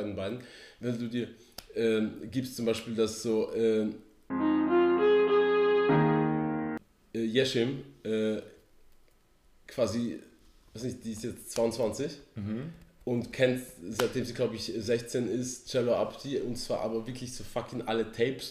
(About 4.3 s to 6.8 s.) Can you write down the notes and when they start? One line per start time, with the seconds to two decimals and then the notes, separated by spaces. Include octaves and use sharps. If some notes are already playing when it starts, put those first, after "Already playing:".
Already playing: F2 G#3
4.40 D#4
4.69 F4
4.99 G#4
5.29 G#4
5.89 D#2 D#3 A#3 D#4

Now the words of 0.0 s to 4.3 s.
den beiden. Wenn du dir ähm, gibst zum Beispiel das so ähm,